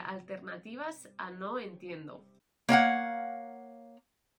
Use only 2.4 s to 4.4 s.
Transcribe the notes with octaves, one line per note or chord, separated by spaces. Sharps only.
A#3 C#5 F5 F#5